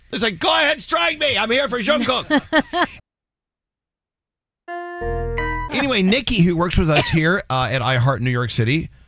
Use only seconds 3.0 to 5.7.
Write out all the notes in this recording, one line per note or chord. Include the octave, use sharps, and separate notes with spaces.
F4
E1 A#3
D#4 B5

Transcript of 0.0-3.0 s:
It's like, go ahead, strike me. I'm here for Jungkook.